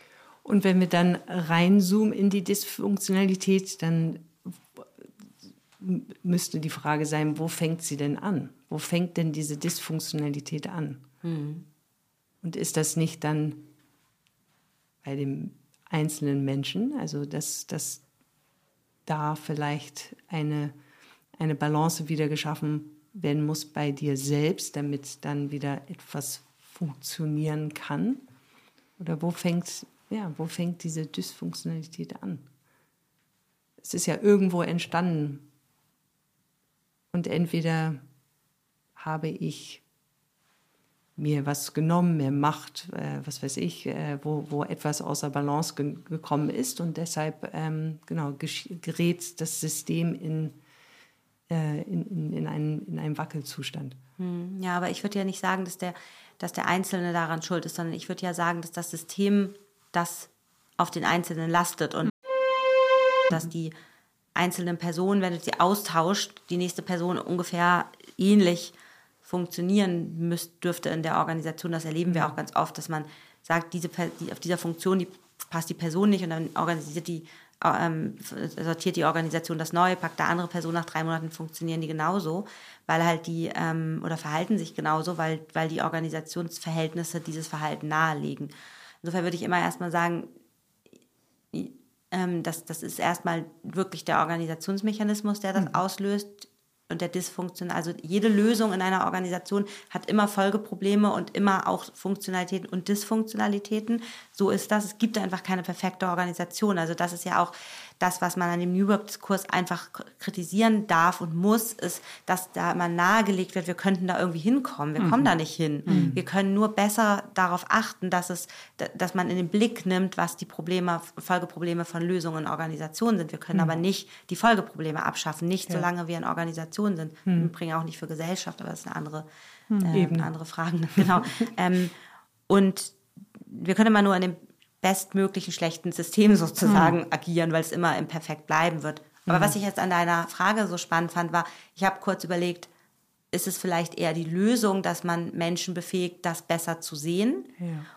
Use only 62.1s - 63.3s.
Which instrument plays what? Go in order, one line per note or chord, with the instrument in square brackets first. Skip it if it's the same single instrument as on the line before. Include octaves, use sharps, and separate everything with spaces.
[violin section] C5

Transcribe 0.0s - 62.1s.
Und wenn wir dann reinzoomen in die Dysfunktionalität, dann müsste die Frage sein, wo fängt sie denn an? Wo fängt denn diese Dysfunktionalität an? Mhm. Und ist das nicht dann bei dem einzelnen Menschen, also dass, dass da vielleicht eine, eine Balance wieder geschaffen werden muss bei dir selbst, damit dann wieder etwas funktionieren kann? Oder wo fängt, ja, wo fängt diese Dysfunktionalität an? Es ist ja irgendwo entstanden. Und entweder habe ich mir was genommen, mehr Macht, äh, was weiß ich, äh, wo, wo etwas außer Balance ge gekommen ist und deshalb ähm, genau gerät das System in äh, in, in, in, einen, in einen Wackelzustand. Hm, ja, aber ich würde ja nicht sagen, dass der, dass der Einzelne daran schuld ist, sondern ich würde ja sagen, dass das System das auf den Einzelnen lastet und mhm.